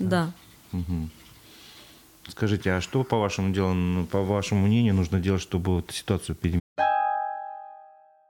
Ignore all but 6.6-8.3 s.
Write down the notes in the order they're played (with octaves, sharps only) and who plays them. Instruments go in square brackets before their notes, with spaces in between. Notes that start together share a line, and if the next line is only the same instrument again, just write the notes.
[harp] D#5 G5 G#5 D#6 E6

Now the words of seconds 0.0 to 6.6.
Да. да. Угу. Скажите, а что, по вашему делу, ну, по вашему мнению, нужно делать, чтобы эту ситуацию